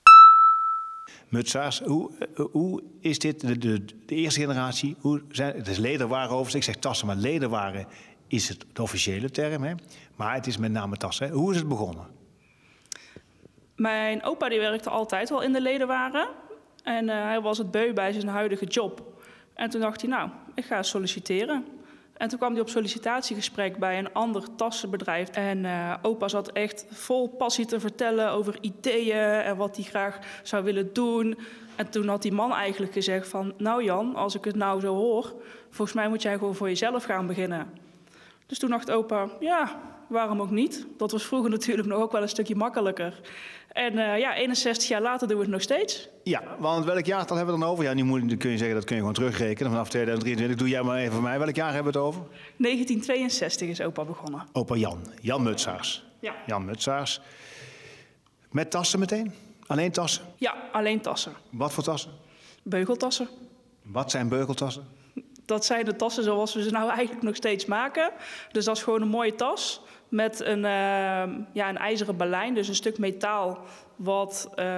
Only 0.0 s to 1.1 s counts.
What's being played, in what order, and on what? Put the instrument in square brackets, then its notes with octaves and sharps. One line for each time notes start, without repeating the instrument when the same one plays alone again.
[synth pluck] E6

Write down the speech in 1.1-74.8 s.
Mutsaars, hoe, eh, hoe is dit de, de, eerste generatie? Hoe zijn, het is lederwaren overigens, ik zeg tassen, maar lederwaren is het de officiële term, hè? Maar het is met name tassen. Hè? Hoe is het begonnen? Mijn opa die werkte altijd al in de ledenwaren. En eh, hij was het beu bij zijn huidige job. En toen dacht hij, nou, ik ga solliciteren. En toen kwam hij op sollicitatiegesprek bij een ander tassenbedrijf. En eh, opa zat echt vol passie te vertellen over ideeën en wat hij graag zou willen doen. En toen had die man eigenlijk gezegd van... nou Jan, als ik het nou zo hoor... volgens mij moet jij gewoon voor jezelf gaan beginnen. Dus toen dacht opa, ja, waarom ook niet? Dat was vroeger natuurlijk nog ook wel een stukje makkelijker. En eh, ja, 61 jaar later doen we het nog steeds. Ja, want welk jaartal hebben we dan over? Ja, nu moet, dan kun je zeggen, dat kun je gewoon terugrekenen. Vanaf 2023 doe jij maar even voor mij. Welk jaar hebben we het over? 1962 is opa begonnen. Opa Jan, Jan Mutsaars. Ja. Jan Mutsaars. Met tassen meteen? Alleen tassen? Ja, alleen tassen. Wat voor tassen? Beugeltassen. Wat zijn beugeltassen? Dat zijn de tassen zoals we ze nou eigenlijk nog steeds maken. Dus dat is gewoon een mooie tas met een, uh, ja, een ijzeren balijn, dus een stuk metaal wat uh,